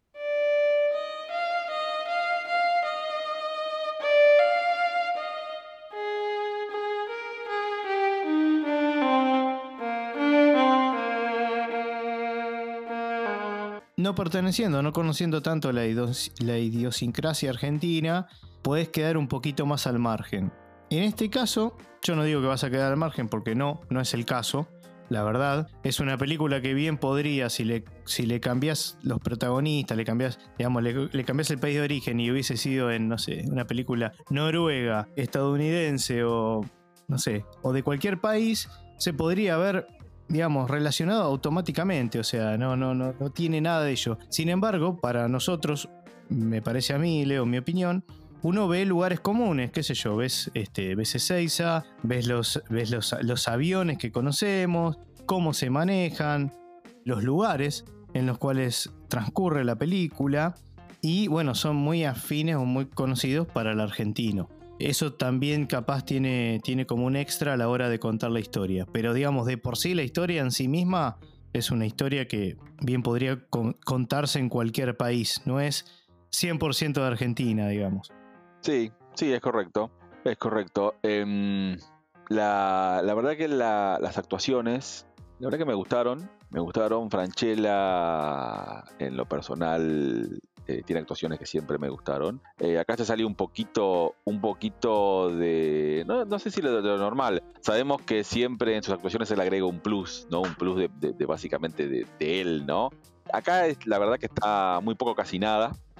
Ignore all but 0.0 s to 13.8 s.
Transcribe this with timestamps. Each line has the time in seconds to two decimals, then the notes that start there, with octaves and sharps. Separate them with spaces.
0.17 D5
0.93 D#5
1.31 F5
1.70 D#5
2.09 F5
2.48 F5
2.86 D#5
4.01 D5
4.39 F5
5.18 D#5
5.94 G#4
6.71 G#4
7.09 A#4
7.48 G#4
7.87 G4
8.26 D#4
8.64 D4
9.02 C4
9.80 A#3
10.17 D4
10.56 C4
10.95 A#3
11.72 A#3
12.88 A#3
13.26 G#3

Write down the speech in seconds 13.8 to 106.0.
no perteneciendo, no conociendo tanto la, idiosincrasia argentina, puedes quedar un poquito más al margen. En este caso, yo no digo que vas a quedar al margen porque no, no es el caso, la verdad. Es una película que bien podría, si le, si le cambias los protagonistas, le cambias, digamos, le, cambias el país de origen y hubiese sido en, no sé, una película noruega, estadounidense o, no sé, o de cualquier país, se podría haber digamos, relacionado automáticamente, o sea, no, no, no, no tiene nada de ello. Sin embargo, para nosotros, me parece a mí, Leo, mi opinión, uno ve lugares comunes, qué sé yo, ves, este, ves Ezeiza, ves, los, ves los, los aviones que conocemos, cómo se manejan, los lugares en los cuales transcurre la película y bueno, son muy afines o muy conocidos para el argentino. Eso también capaz tiene, tiene como un extra a la hora de contar la historia, pero digamos, de por sí la historia en sí misma es una historia que bien podría contarse en cualquier país, no es 100% de Argentina, digamos. Sí, sí, es correcto. Es correcto. Em, la, verdad que las actuaciones, la verdad que me gustaron. Me gustaron. Franchella, en lo personal, eh, tiene actuaciones que siempre me gustaron. Eh, acá se salió un poquito, un poquito de, no, sé si lo, de lo normal. Sabemos que siempre en sus actuaciones se le agrega un plus, ¿no? Un plus de, básicamente de, de, él, ¿no? Acá es, la verdad que está muy poco casi nada